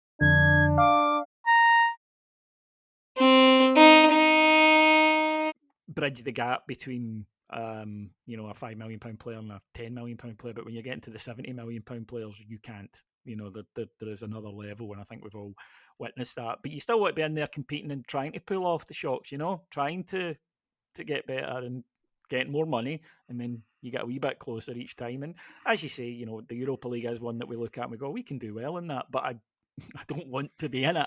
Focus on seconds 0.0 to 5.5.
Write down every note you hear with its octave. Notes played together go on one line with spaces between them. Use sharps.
F2 D3 D4 G#6
F5 D6
A#5
C4
D#4
D#4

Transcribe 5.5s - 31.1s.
bridge the gap between um, you know a five million pound player and a ten million pound player, but when you get into the seventy million pound players, you can't. You know that there, there is another level, and I think we've all witnessed that. But you still want to be in there competing and trying to pull off the shocks. You know, trying to to get better and get more money, and then you get a wee bit closer each time. And as you say, you know, the Europa League is one that we look at and we go, we can do well in that, but I. I don't want to be in it.